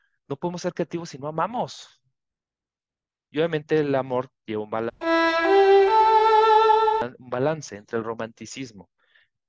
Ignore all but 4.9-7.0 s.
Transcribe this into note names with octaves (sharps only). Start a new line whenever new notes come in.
E4
G4
A4